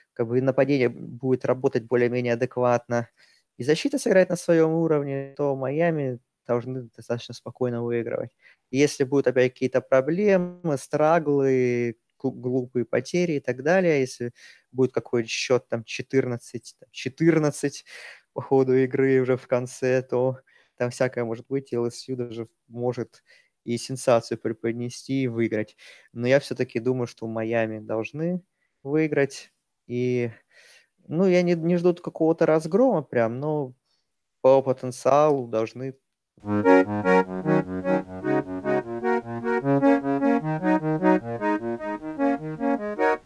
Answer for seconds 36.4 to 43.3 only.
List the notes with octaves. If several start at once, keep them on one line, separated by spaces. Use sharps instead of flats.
G#2
F#3 C#4 A#4
G#2
F#3 C#4 A#4
F#2
D#3 F#3 C#4
F#2
D#3 F#3 C#4
F#2
C#3 G#3 D#4 F#4
F#2
C#3 G#3 D#4 F#4
A#2
A#3 F#4 A#4
A#2
A#3 F#4 A#4
C#3
A#3 C#4
C#3
A#3 C#4
D#3
F#3 D#4
D#3
F#3 D#4
A#2
G#3 D#4
A#2
G#3 D#4
D#3
A#3 C#4
D#3
A#3 C#4
G#3
D#4 F#4 A#4 C#5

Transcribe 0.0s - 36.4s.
как бы, нападение будет работать более-менее адекватно, и защита сыграет на своем уровне, то Майами должны достаточно спокойно выигрывать. Если будут опять какие-то проблемы, страглы, глупые потери и так далее, если будет какой-то счет там 14, 14 по ходу игры уже в конце, то там всякое может быть, и LSU даже может и сенсацию преподнести и выиграть. Но я все-таки думаю, что Майами должны выиграть. И, ну, я не, не жду какого-то разгрома прям, но по потенциалу должны